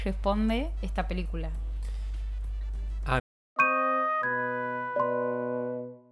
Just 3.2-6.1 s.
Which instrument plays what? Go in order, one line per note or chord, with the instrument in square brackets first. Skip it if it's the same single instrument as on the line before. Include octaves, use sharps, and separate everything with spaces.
[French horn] C4 [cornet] D#5 [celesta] C#6 G6 D#7
[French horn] B2 [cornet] B4 [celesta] G#6
[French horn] B2 [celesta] D5 C6